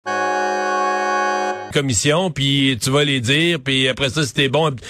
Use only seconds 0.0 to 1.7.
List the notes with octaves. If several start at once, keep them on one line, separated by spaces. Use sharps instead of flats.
G#2 F#4 C#5 G#5 F#6 G6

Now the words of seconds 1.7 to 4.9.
commission, puis tu vas les dire, puis après ça, si t'es bon,